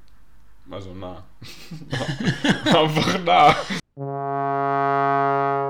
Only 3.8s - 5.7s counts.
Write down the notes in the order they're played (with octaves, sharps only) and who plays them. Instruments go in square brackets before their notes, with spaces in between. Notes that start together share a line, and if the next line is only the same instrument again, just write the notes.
[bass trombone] C#3